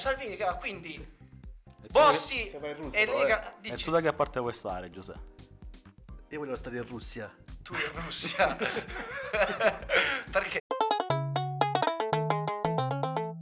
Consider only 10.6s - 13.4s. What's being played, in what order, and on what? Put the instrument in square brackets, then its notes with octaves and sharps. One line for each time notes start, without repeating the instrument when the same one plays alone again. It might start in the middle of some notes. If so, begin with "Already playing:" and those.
[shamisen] C5
A4
G#4
F#4
[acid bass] C#3 [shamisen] E4
[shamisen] F#4
G#4
F#4
D#4
E4
A3
[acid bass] D#3 [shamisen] A3
[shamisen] G#3
G#3
[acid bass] E3 [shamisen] A3
[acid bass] C3 [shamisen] C4
[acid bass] C#3 [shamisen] C#4
[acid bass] D#3 [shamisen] C4
[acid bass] E3 [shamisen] A3